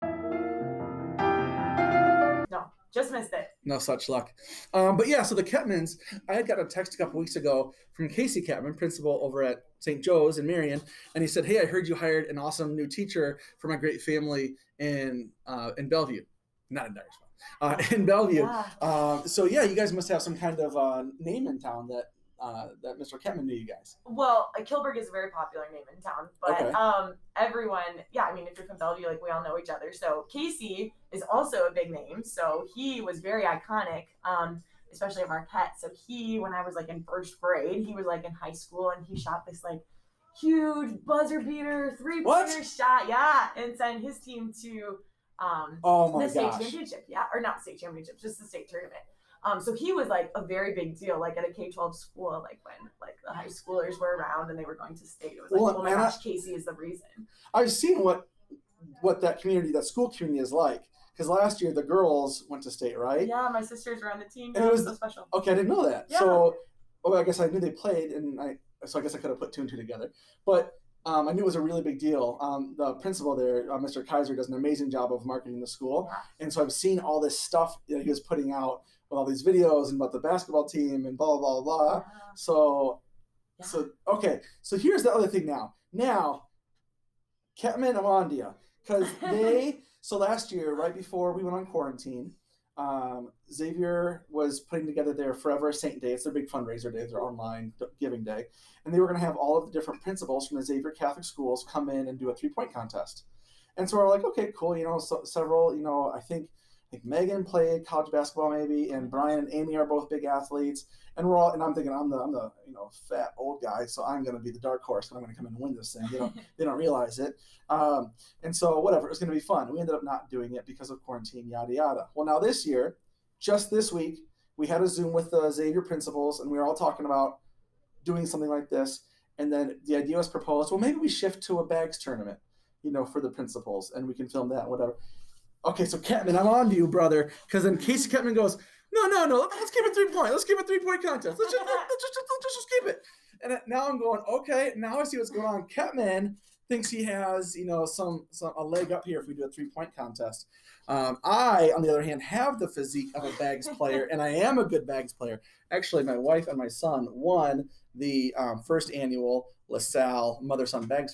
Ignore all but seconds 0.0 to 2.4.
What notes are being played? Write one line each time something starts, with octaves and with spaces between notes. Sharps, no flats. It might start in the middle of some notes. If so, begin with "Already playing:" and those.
F2 E4 E5
A#3
F4 F5
A#3
C3
F2
E3
F2 G4 G5
C3
F2
E3 F4 F5
F4 F5
C3
F4 F5
E3
D4 D5